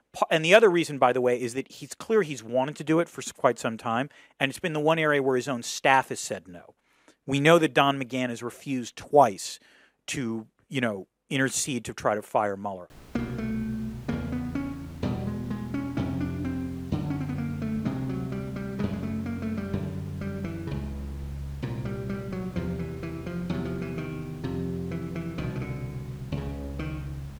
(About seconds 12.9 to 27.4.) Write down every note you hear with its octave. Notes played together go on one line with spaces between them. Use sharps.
C2 B2 A#3
A3
E2 C#3 A#3
B3
C#4
E2 B2 G3
G#3
G#3
C#4
F2 C3 C#4
D4
C4
F#2 D3
C#4
C4
B3
A#3
A3
D2 C3 G#3
F#3
G3
G3
F#2 C#3 G#3
G#3
A3
A#3
A3
G3
F#2 D3
G3
E3
C#2 C#3
C2 A#2
G3
G3
F#3
E2 C3 F3
E3
E3
F3
E2 C3 F#3
F3
E3
D#3
F2 C3
E3
E3
C2 B2 D#3
D#3
D3
C#2
C#3
D#3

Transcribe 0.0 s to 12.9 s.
and the other reason, by the way, is that he's clear he's wanted to do it for quite some time, and it's been the one area where his own staff has said no. We know that Don McGahn has refused twice to, you know, intercede to try to fire Mueller.